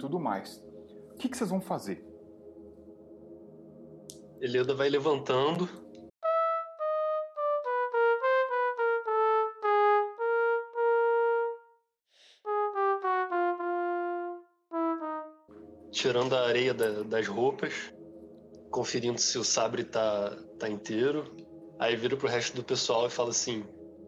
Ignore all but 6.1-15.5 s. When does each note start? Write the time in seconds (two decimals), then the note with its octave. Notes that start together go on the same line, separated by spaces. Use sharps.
6.24 E5
6.80 D#5
7.37 D5
7.65 B4
7.93 A#4
8.22 C5
8.50 B4
8.78 A#4
9.06 A4
9.63 G#4
10.19 A#4
10.76 A#4
12.46 G#4
12.75 G4
13.03 F#4
13.31 F4
13.60 F4
14.73 E4
15.01 D#4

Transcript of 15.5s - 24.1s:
tirando a areia da, das roupas, conferindo se o sabre tá, tá inteiro. Aí vira pro resto do pessoal e fala assim: